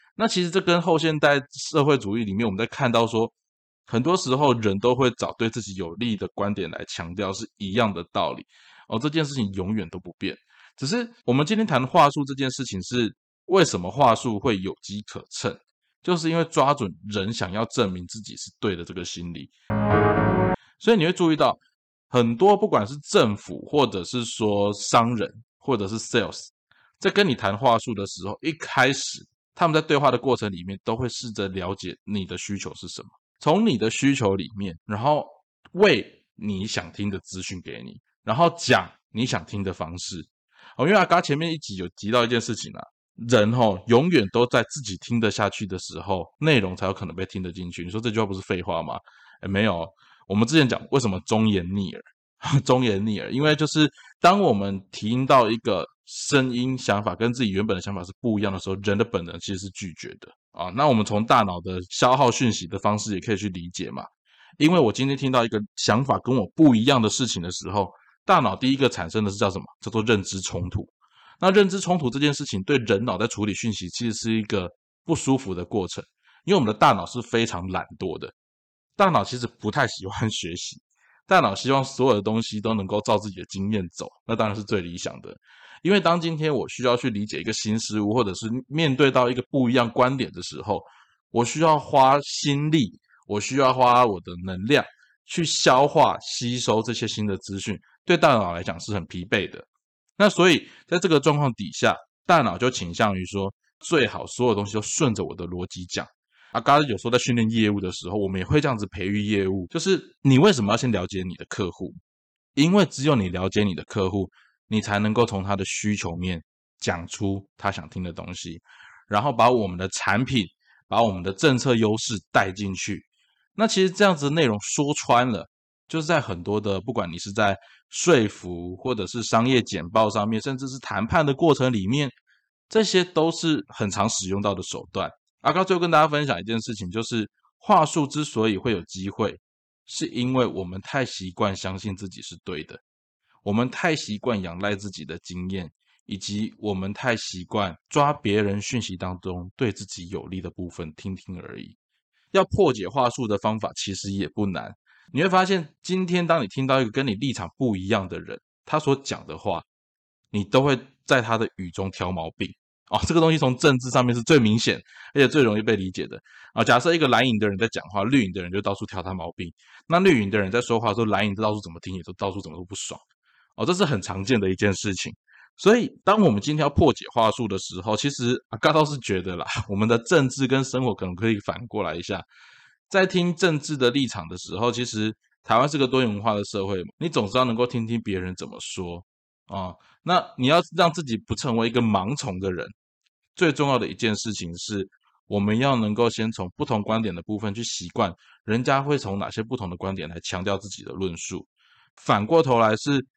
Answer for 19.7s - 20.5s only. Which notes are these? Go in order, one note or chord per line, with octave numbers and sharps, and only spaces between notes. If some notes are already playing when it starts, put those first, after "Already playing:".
Already playing: A1 G#3
G#2 E3 A3
A1 F#3